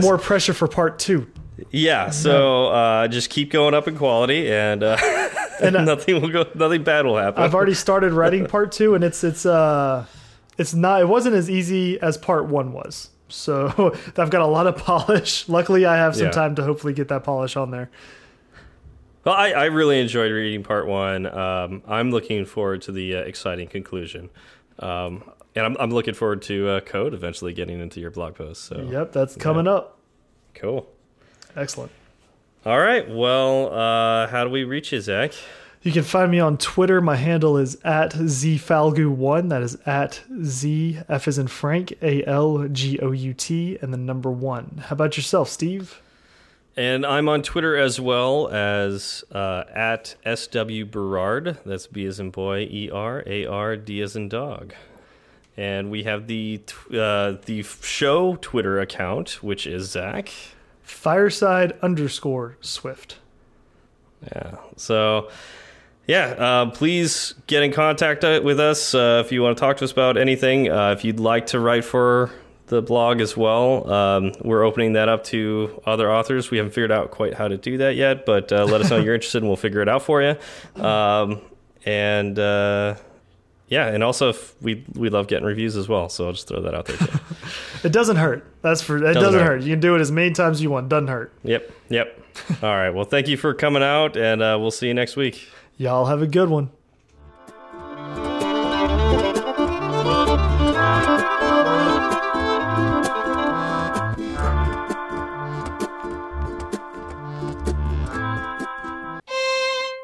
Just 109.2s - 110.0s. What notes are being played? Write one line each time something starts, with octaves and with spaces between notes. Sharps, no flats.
C5 C6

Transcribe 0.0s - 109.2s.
more pressure for part two. Yeah, so uh, just keep going up in quality, and, uh, and uh, nothing will go, nothing bad will happen. I've already started writing part two, and it's it's uh it's not it wasn't as easy as part one was. So I've got a lot of polish. Luckily, I have some yeah. time to hopefully get that polish on there. Well, I, I really enjoyed reading part one. Um, I'm looking forward to the uh, exciting conclusion. Um, and I'm, I'm looking forward to uh, code eventually getting into your blog post. So Yep, that's coming yeah. up. Cool. Excellent. All right. Well, uh, how do we reach you, Zach? You can find me on Twitter. My handle is at zfalgout1. That is at z f is in Frank a l g o u t and the number one. How about yourself, Steve? And I'm on Twitter as well as uh, at sw Berard. That's B as in boy, E R A R D as in dog. And we have the uh, the show Twitter account, which is Zach Fireside underscore Swift. Yeah. So yeah, uh, please get in contact uh, with us uh, if you want to talk to us about anything. Uh, if you'd like to write for the blog as well, um, we're opening that up to other authors. We haven't figured out quite how to do that yet, but uh, let us know you're interested and we'll figure it out for you. Um, and uh, yeah, and also we we love getting reviews as well, so I'll just throw that out there. Too. it doesn't hurt. That's for it doesn't, doesn't hurt. hurt. You can do it as many times as you want. Doesn't hurt. Yep, yep. All right. Well, thank you for coming out, and we'll see you next week. Y'all have a good one.